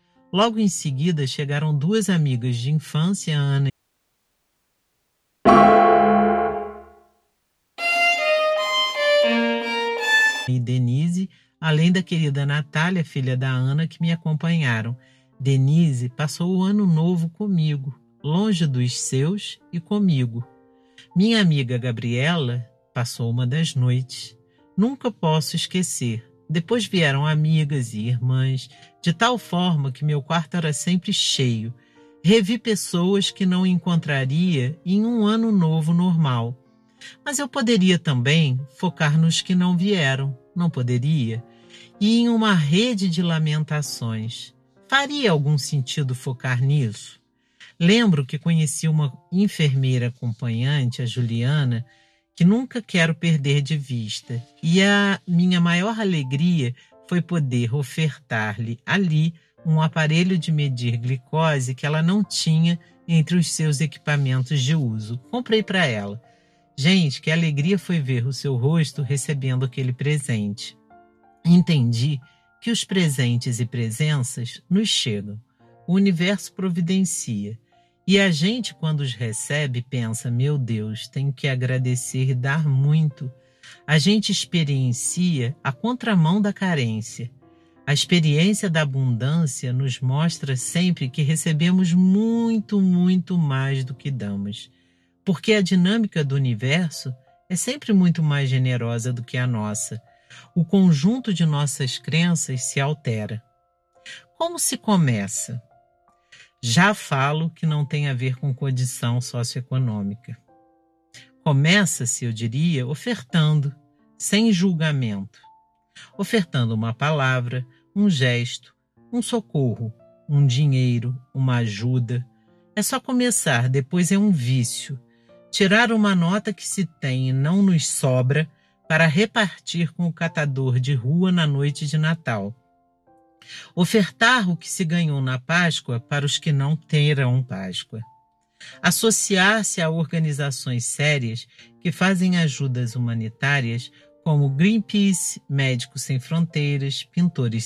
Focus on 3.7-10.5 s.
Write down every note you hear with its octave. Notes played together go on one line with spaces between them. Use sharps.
D2 G#3 F4 E5 G5 C#6
F5
D#5
C6
D5
A#3
A#4
A5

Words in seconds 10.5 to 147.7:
e Denise, além da querida Natália, filha da Ana, que me acompanharam. Denise passou o ano novo comigo, longe dos seus e comigo. Minha amiga Gabriela passou uma das noites. Nunca posso esquecer. Depois vieram amigas e irmãs, de tal forma que meu quarto era sempre cheio. Revi pessoas que não encontraria em um ano novo normal. Mas eu poderia também focar nos que não vieram, não poderia? E em uma rede de lamentações. Faria algum sentido focar nisso? Lembro que conheci uma enfermeira acompanhante, a Juliana, que nunca quero perder de vista, e a minha maior alegria foi poder ofertar-lhe ali um aparelho de medir glicose que ela não tinha entre os seus equipamentos de uso. Comprei para ela. Gente, que alegria foi ver o seu rosto recebendo aquele presente. Entendi que os presentes e presenças nos chegam. O universo providencia. E a gente, quando os recebe, pensa: meu Deus, tenho que agradecer e dar muito. A gente experiencia a contramão da carência. A experiência da abundância nos mostra sempre que recebemos muito, muito mais do que damos porque a dinâmica do universo é sempre muito mais generosa do que a nossa. O conjunto de nossas crenças se altera. Como se começa? Já falo que não tem a ver com condição socioeconômica. Começa-se, eu diria, ofertando, sem julgamento. Ofertando uma palavra, um gesto, um socorro, um dinheiro, uma ajuda. É só começar, depois é um vício Tirar uma nota que se tem e não nos sobra para repartir com o catador de rua na noite de Natal. Ofertar o que se ganhou na Páscoa para os que não terão Páscoa. Associar-se a organizações sérias que fazem ajudas humanitárias como Greenpeace, Médicos Sem Fronteiras, Pintores